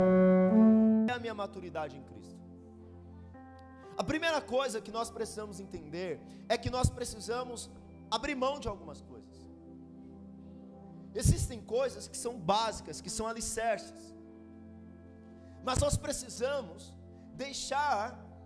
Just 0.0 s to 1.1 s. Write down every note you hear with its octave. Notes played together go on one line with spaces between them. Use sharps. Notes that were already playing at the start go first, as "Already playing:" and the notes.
Already playing: F#3
A3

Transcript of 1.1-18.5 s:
a minha maturidade em Cristo? A primeira coisa que nós precisamos entender é que nós precisamos abrir mão de algumas coisas. Existem coisas que são básicas, que são alicerces. Mas nós precisamos deixar,